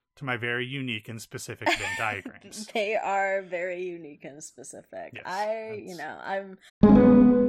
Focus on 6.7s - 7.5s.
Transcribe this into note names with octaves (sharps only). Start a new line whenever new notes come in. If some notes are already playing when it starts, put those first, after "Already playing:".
G#3
C#4
B3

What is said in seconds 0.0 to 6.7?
to my very unique and specific Venn diagrams. they are very unique and specific. Yes, I, that's- you know, I